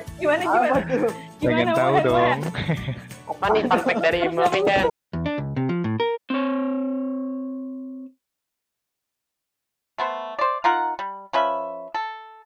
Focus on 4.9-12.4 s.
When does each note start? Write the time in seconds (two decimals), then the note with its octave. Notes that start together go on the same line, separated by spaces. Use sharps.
5.13 E2
5.26 D4
5.38 C#2
5.56 C3
5.69 F3
5.84 A2
6.00 A#4
6.30 C4 C#5
9.98 A3 B3 C5
10.39 C5 D5
10.64 D#4 F4 A#4 F#5
10.99 G3
11.33 F3 C#4 B4 E5
11.94 A4